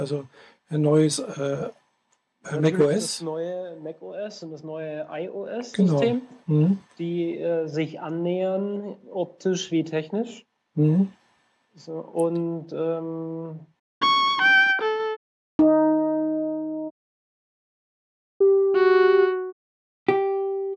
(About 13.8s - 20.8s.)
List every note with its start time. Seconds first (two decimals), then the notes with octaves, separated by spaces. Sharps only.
14.02 C#6
14.42 G5
14.82 A4
15.59 D#4
18.40 G4
18.75 F#4
20.08 G4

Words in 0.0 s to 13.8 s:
Also ein neues äh, Natürlich Das macOS. neue macOS und das neue Genau. iOS-System, Mhm. die äh, sich annähern, optisch wie technisch. Mhm. So, und ähm,